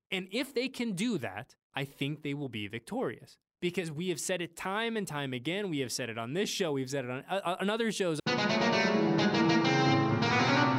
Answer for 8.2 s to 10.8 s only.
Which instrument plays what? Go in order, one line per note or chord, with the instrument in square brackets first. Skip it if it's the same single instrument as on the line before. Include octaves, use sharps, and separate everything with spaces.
[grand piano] F3 [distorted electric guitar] B3
[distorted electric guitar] G#3
[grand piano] F#3 [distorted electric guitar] A3
[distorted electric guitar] A#3
[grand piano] G3 [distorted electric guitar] A3
[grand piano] G#3
E3
D3
[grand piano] F3 [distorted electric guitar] G#3
[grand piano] E3 [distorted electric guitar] A#3
[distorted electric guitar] A#3
[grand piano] C#3 [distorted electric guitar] C4
[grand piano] A2
A#2
[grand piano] B2 [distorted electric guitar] A#3
[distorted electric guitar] B3
[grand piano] C3 [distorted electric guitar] C4
[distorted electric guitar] C#4
D4